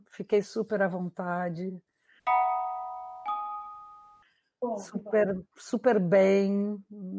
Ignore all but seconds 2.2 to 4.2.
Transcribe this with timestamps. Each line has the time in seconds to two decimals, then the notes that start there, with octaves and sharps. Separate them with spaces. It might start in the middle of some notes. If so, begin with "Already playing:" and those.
2.27 E5 F#5 A#5 B5 D#6 C#7
3.26 G#5 D#6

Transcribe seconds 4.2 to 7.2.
bom, super, bom. super bem,